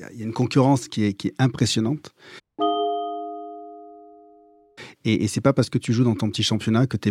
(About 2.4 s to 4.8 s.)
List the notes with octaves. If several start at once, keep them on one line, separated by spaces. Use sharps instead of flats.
D#4 G#4 F5 D#6 G7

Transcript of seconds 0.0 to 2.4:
y y une concurrence qui est, qui est impressionnante.